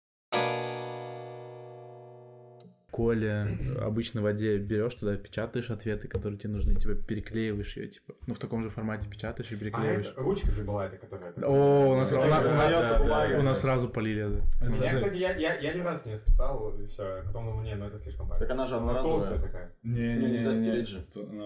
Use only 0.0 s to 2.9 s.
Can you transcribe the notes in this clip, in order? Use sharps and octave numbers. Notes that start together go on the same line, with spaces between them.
B2 A#3 D4 B4 G#5 D6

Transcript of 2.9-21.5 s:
коле, обычно в воде берешь туда, печатаешь ответы, которые тебе нужны, типа переклеиваешь ее, типа, ну в таком же формате печатаешь и А переклеиваешь. это, ручка же была эта, которая... это- О, у нас, у нас- да, бумага. у нас сразу полили это. Меня, ты- кстати, я, я, я ни раз не списал, и все. Потом думаю, не, ну это слишком Так она же одноразовая. толстая такая. Не, не, не, нельзя не, стереть же. Она